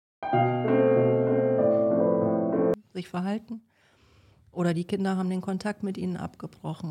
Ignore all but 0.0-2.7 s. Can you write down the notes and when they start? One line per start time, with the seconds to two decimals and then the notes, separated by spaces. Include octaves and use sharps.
0.23 G5
0.33 B2 F5
0.64 A3 C4
0.96 B2
1.27 A3 C4
1.58 A2 D5
1.90 F3 A3 C4
2.00 B4
2.22 A2
2.52 F3 A3 C4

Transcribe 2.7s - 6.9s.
sich verhalten. Oder die Kinder haben den Kontakt mit ihnen abgebrochen